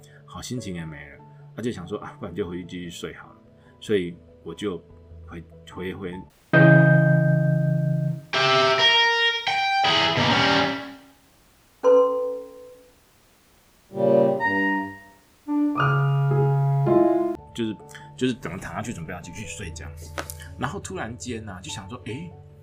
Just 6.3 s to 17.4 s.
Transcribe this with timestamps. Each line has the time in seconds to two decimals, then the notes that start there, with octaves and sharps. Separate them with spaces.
6.53 C#3 E3 D#5 G6
8.34 G4 E5
8.79 A#4
9.48 G5
9.85 E4 G#4
10.17 B2 A#3
10.30 G3 C#4
11.83 C#4 A4 B4 A#5 C6
13.92 A#2 C#3 G3
14.40 G2 A#5
15.48 D4
15.75 C#3 D6 D#6 F6
16.31 G#4
16.86 G#3 E4 F4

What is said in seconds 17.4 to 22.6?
就是就是等躺下去准备要继续睡这样子。然后突然间呢，就想说，哎。